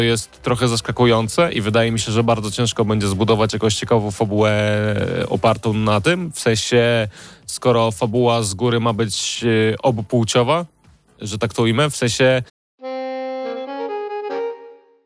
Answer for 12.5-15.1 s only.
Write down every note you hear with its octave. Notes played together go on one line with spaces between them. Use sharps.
C4
A#3
C4
C#4
A#4
G#4
G#4
G#4
C#4 G4 A#4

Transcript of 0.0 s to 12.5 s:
jest trochę zaskakujące i wydaje mi się, że bardzo ciężko będzie zbudować jakąś ciekawą fabułę opartą na tym. W sensie, skoro fabuła z góry ma być e, obupłciowa, że tak to ujmę, w sensie...